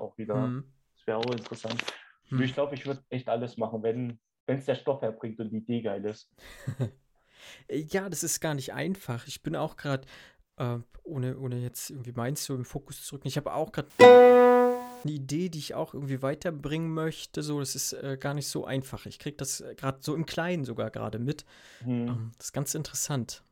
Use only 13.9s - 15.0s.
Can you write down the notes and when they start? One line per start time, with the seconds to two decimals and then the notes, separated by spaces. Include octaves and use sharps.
14.01 B3 B4 F#5